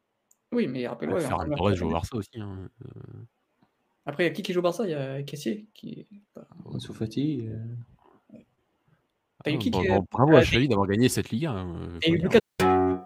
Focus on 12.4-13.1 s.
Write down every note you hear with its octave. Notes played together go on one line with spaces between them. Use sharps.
F#2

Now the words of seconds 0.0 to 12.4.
Oui, mais rappelle-moi. Ferran Torres joue au Barça aussi. Hein. Euh. Après, il y a qui qui joue au Barça? Il y a Kessier qui. Ansu Fati. Euh... T'as eu qui Bravo, qui est- bravo à Ah, Xavi d'avoir gagné cette Ligue 1. euh, Et faut Lucas.